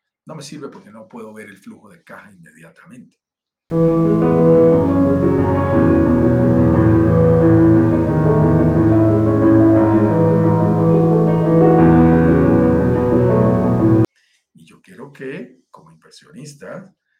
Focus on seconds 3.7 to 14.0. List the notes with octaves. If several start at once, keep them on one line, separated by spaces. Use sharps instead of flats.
E3
E3
G#3
B3
E3
E3
F#2
C#4
C#3
F#3
F#2
C#4
E2
E2
B2
F#3
E2
E2
A2
A2
E3
B3
A2
A2
E2
D#4
D#3
A3
E2
D#4
A2
E4
G#3
C#4
A2
E4
G#2
G#2
E3
G#3
G#2
G#2
E3
F#4
A3
D#4
E3
F#4
E2
B3
C#3
F#3
E2
B3
B2
B2
F#3
A3
B2
B2
A2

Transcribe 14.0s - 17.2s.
Y yo quiero que, como inversionista,